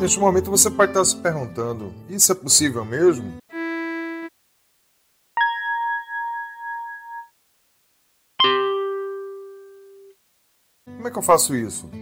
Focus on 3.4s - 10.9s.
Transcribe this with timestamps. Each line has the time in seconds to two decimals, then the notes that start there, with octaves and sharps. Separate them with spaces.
3.51 E4
5.37 A#5 G#6
8.40 G4 C6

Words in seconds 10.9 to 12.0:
Como é que eu faço isso?